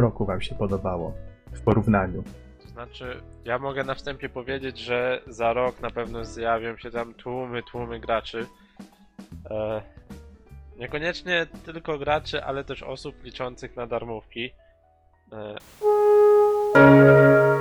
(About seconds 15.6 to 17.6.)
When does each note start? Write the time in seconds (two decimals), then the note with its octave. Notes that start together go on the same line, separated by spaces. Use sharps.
15.84 G#4
16.75 C#3 C#4 A#4 D#5